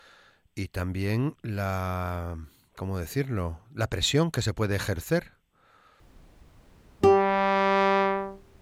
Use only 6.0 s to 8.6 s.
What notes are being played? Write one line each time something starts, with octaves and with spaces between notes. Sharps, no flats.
G3 G4